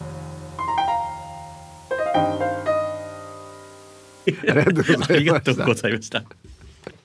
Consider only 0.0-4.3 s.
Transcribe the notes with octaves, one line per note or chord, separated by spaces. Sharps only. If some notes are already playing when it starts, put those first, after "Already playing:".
Already playing: F1 D#2
C6
A#5
G5
F5 A#5
C5
D#5
F5
G2 D#3 C4 D#5 G5
C5 F5
D#5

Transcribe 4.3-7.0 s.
ありがとうございました。ありがとうございました。